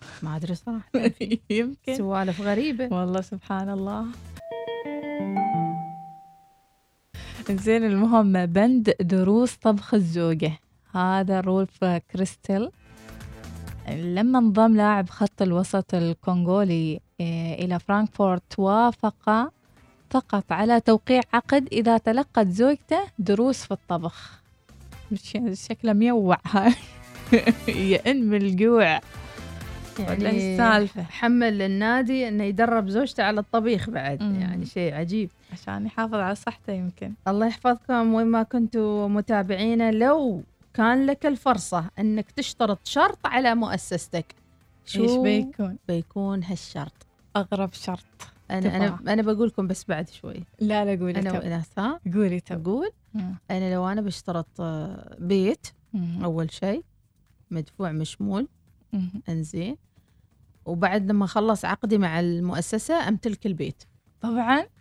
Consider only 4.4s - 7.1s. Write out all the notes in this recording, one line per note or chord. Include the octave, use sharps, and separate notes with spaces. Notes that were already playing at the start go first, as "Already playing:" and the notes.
Already playing: E5
A#4
A#4
D4
D4
G3
A3 G5
E3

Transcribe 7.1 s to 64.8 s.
زين المهم بند دروس طبخ الزوجة. هذا رولف كريستل لما انضم لاعب خط الوسط الكونغولي آه، إلى فرانكفورت وافق فقط على توقيع عقد إذا تلقت زوجته دروس في الطبخ. شكله ميوع. هاي يئن من الجوع إيش السالفة حمل النادي إنه يدرب زوجته على الطبيخ بعد مم. يعني شيء عجيب عشان يحافظ على صحته يمكن الله يحفظكم وين ما كنتوا متابعينا لو كان لك الفرصة إنك تشترط شرط على مؤسستك شو إيش بيكون بيكون هالشرط أغرب شرط أنا أنا. أنا بقول لكم بس بعد شوي لا لا قولي أنا تو واناس ها قولي مم. أنا لو أنا بشترط آه، بيت مم. أول شيء مدفوع مشمول. انزين. وبعد لما اخلص عقدي مع المؤسسة أمتلك البيت. طبعا